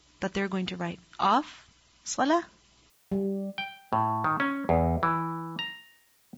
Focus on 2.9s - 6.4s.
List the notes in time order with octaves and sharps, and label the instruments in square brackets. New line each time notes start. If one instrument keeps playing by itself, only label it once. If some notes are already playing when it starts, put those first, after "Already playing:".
[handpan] G3
[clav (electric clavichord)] G5
A2
D#3
C#4
E2
E3
A#5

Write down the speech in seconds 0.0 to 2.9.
that they're going to write? Off? Salah?